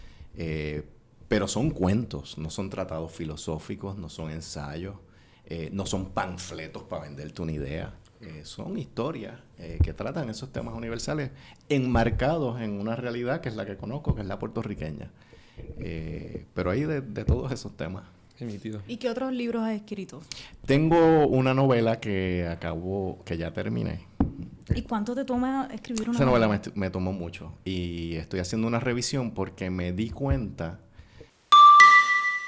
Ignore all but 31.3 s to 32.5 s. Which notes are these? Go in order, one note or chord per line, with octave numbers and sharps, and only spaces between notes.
D6
B6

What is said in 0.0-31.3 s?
Eh, pero son cuentos, no son tratados filosóficos, no son ensayos, eh, no son panfletos para venderte una idea. Eh, son historias eh, que tratan esos temas universales enmarcados en una realidad que es la que conozco, que es la puertorriqueña. Eh, pero hay de, de todos esos temas. Nítido. ¿Y qué otros libros has escrito? Tengo una novela que acabo, que ya terminé. ¿Y cuánto te toma escribir una Esa novela me, me tomó mucho y estoy haciendo una revisión porque me di cuenta,